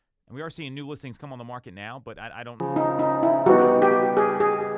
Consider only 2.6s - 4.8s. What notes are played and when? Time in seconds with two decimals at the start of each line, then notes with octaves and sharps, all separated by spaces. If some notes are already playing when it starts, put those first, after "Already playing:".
Already playing: C#3 F3
2.76 D#4
2.99 D#4
3.23 E4
3.46 G3 B3 D#4 F#4
3.82 G4
4.17 G#4
4.40 G#4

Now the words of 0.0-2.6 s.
and we are seeing new listings come on the market now, but I, I don't